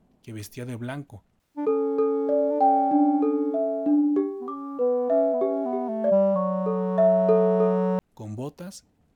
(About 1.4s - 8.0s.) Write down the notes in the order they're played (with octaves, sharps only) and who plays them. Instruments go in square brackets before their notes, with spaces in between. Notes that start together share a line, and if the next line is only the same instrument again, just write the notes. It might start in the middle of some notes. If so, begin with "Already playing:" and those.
[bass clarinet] D4
[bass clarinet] C#4 [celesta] A4
[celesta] A4
D5
[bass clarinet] D4
[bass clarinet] C#4 [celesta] G5
[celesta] D4
A4
E5
D4
G4
[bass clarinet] B3
[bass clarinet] C#4 [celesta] D6
[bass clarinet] B3 [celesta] B4
[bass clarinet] C#4 [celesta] E5
[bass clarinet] B3
[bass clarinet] C#4 [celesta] G4
[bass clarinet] B3
[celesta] G4
[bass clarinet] A3
[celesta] D5
[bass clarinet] G3
[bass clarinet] F#3 [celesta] C#6
[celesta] A4
E5
A4
A4